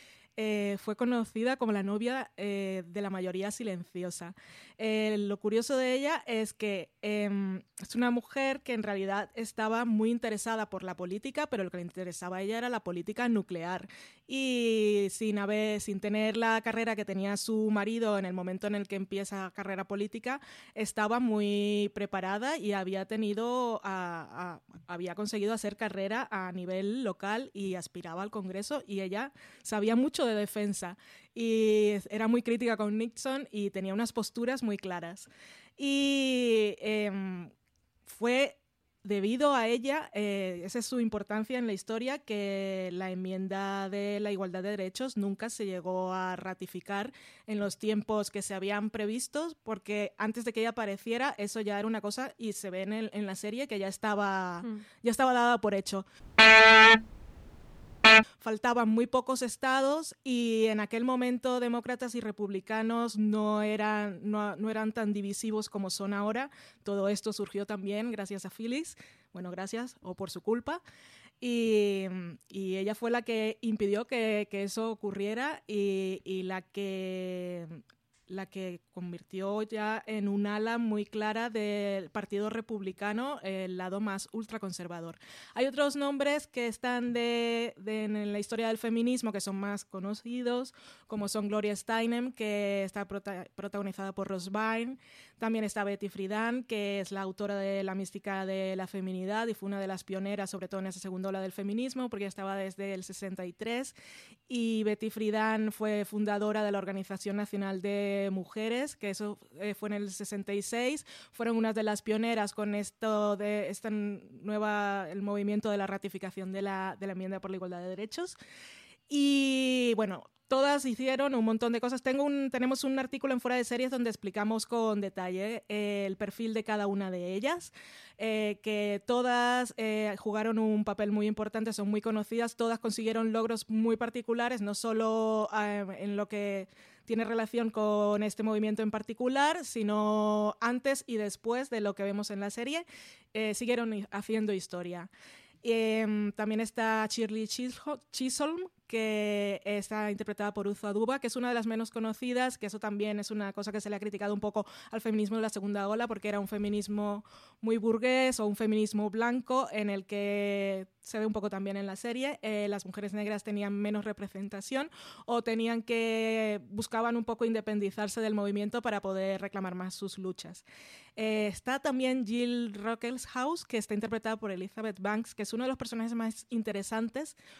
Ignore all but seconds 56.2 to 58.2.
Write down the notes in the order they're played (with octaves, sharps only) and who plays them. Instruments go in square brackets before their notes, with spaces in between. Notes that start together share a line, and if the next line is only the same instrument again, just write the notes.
[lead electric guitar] A3
A3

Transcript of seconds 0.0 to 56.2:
Eh, fue conocida como la novia eh, de la mayoría silenciosa. Eh, lo curioso de ella es que em, es una mujer que en realidad estaba muy interesada por la política, pero lo que le interesaba a ella era la política nuclear. Y sin, haber, sin tener la carrera que tenía su marido en el momento en el que empieza carrera política, estaba muy preparada y había tenido, había conseguido hacer carrera a nivel local y aspiraba al Congreso y ella sabía mucho de defensa y era muy crítica con Nixon y tenía unas posturas muy claras. Y em, fue debido a ella, eh, esa es su importancia en la historia, que la enmienda de la igualdad de derechos nunca se llegó a ratificar en los tiempos que se habían previstos, porque antes de que ella apareciera, eso ya era una cosa y se ve en, la serie que ya estaba, mm. ya estaba dada por hecho.